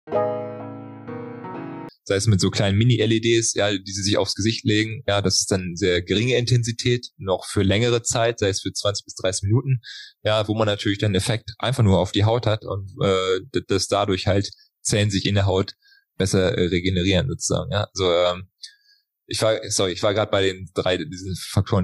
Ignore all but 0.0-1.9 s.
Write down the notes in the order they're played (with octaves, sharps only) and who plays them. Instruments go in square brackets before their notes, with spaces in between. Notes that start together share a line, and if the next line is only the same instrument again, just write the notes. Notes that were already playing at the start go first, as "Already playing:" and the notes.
[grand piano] D#3
[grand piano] A2 C#3 [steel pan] G#4 B4 D#5 G#5
[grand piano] A2 C#3
B2 D#3
F#3
C#3 E3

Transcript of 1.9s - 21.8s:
sei es mit so kleinen Mini-LEDs, ja, die sie sich aufs Gesicht legen, ja, das ist dann sehr geringe Intensität, noch für längere Zeit, sei es für 20 bis 30 Minuten, ja, wo man natürlich dann Effekt einfach nur auf die Haut hat und äh, das dadurch halt Zellen sich in der Haut besser äh, regenerieren sozusagen, ja, also ähm, ich war, sorry, ich war gerade bei den drei diesen Faktoren.